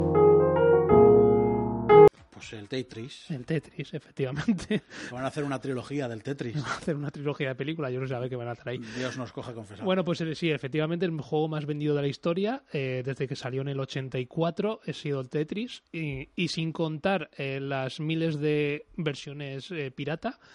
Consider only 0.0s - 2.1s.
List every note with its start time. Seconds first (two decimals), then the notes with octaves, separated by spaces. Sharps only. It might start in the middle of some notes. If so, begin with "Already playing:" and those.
Already playing: F2 D#3
0.15 G#4
0.40 C5
0.56 A#4
0.73 F#4
0.89 C2 A#2 G#4
1.89 D#3 G#4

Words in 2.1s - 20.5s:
Pues el Tetris. El Tetris, efectivamente. Van a hacer una trilogía del Tetris. Hacer una trilogía de películas, yo no sé a ver qué van a hacer ahí. Dios nos coja confesado. Bueno, pues eh, sí, efectivamente el juego más vendido de la historia, eh, desde que salió en el 84, ha sido el Tetris, y, y sin contar eh, las miles de versiones eh, pirata,